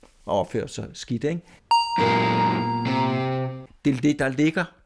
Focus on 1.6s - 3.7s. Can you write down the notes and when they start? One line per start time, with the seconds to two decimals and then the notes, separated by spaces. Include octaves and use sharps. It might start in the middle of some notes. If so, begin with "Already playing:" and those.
1.71 A#5
1.98 F#2 A#2 G#3 A#3 B3
2.87 C3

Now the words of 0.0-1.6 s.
og opfører sig skidt. Ikke?